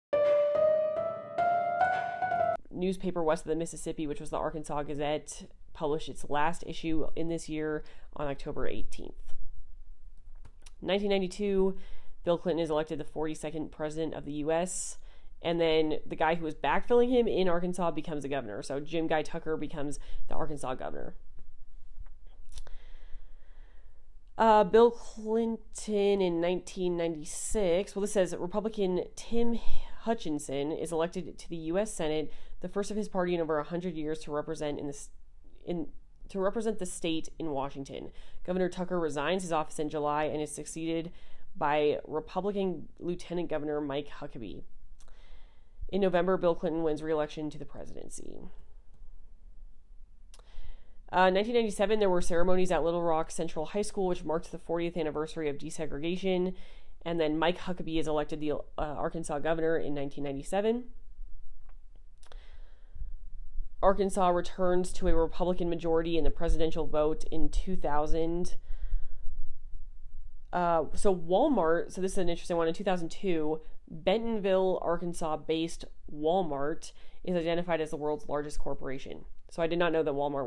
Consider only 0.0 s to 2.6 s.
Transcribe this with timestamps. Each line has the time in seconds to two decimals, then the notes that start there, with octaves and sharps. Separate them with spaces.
0.13 D5
0.55 D#5
0.96 E5
1.38 F5
1.81 F#5
2.22 F#5
2.31 F5
2.40 E5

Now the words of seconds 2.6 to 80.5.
newspaper west of the Mississippi, which was the Arkansas Gazette, published its last issue in this year on October 18th. 1992, Bill Clinton is elected the 42nd president of the U.S. And then the guy who was backfilling him in Arkansas becomes the governor. So Jim Guy Tucker becomes the Arkansas governor. Uh, Bill Clinton in 1996. Well, this says Republican Tim Hutchinson is elected to the U.S. Senate, the first of his party in over 100 years to represent in this in to represent the state in Washington. Governor Tucker resigns his office in July and is succeeded by Republican Lieutenant Governor Mike Huckabee. In November, Bill Clinton wins re-election to the presidency. 1997, uh, there were ceremonies at Little Rock Central High School, which marked the 40th anniversary of desegregation. And then Mike Huckabee is elected the uh, Arkansas governor in 1997. Arkansas returns to a Republican majority in the presidential vote in 2000. Uh, so Walmart, so this is an interesting one. In 2002, Bentonville, Arkansas based Walmart is identified as the world's largest corporation. So I did not know that Walmart